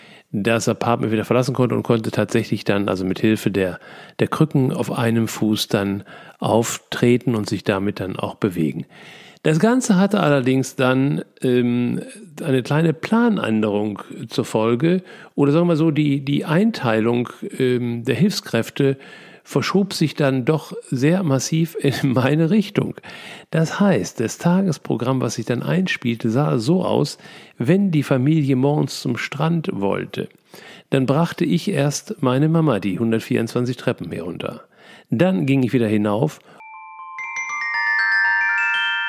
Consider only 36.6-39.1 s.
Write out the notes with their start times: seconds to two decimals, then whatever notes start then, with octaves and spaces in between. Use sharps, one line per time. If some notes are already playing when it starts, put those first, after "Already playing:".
Already playing: A5 D7
36.74 C6
36.99 C6
37.18 C7
37.24 A#5 D7
37.36 C7
37.49 D6 C7
37.61 A#6
37.74 A#5 A6
37.87 A6
37.99 E6 G6
38.12 A6
38.24 A#5
38.41 D7
38.49 F6
38.58 E7
38.74 G6 G7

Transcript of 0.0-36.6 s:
das Apartment wieder verlassen konnte und konnte tatsächlich dann, also mit Hilfe der, der Krücken auf einem Fuß dann auftreten und sich damit dann auch bewegen. Das Ganze hatte allerdings dann ähm, eine kleine Planänderung zur Folge oder sagen wir so, die, die Einteilung ähm, der Hilfskräfte verschob sich dann doch sehr massiv in meine Richtung. Das heißt, das Tagesprogramm, was sich dann einspielte, sah so aus, wenn die Familie morgens zum Strand wollte, dann brachte ich erst meine Mama die 124 Treppen herunter. Dann ging ich wieder hinauf